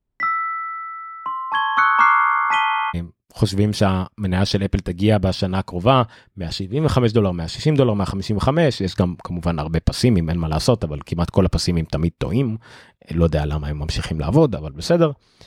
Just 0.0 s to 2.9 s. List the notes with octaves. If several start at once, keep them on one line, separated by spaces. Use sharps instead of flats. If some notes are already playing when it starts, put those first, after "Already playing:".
E6 B6
C6
A5 C#6 G#6 G7
C#6 D#6 E6 F#6 C#7
A#5 C#6 D6 F6 F#6 C7
A5 B6 D#7 G7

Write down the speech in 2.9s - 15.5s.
חושבים שהמניה של אפל תגיע בשנה הקרובה 175 דולר 160 דולר 155 יש גם כמובן הרבה פסימים אין מה לעשות אבל כמעט כל הפסימים תמיד טועים. לא יודע למה הם ממשיכים לעבוד אבל בסדר.